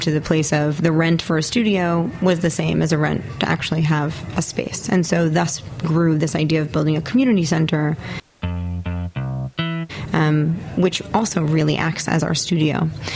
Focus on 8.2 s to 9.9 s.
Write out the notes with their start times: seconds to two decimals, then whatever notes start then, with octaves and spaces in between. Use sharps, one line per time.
8.43 F2
8.86 F2
9.16 C2
9.59 E3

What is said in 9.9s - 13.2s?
um, which also really acts as our studio.